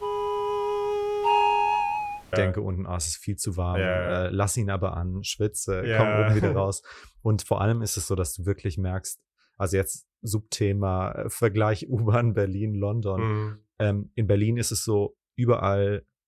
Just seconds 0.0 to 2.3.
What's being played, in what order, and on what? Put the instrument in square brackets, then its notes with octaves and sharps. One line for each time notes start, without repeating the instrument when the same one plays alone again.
[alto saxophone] G#4 [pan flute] B5
[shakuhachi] G#5 [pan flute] A#5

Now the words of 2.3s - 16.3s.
denke unten, ah, es ist viel zu warm, äh, lass ihn aber an, schwitze, komm oben wieder raus. Und vor allem ist es so, dass du wirklich merkst, also jetzt Subthema, äh, Vergleich U-Bahn, Berlin, London. Mhm. Ähm, in Berlin ist es so, überall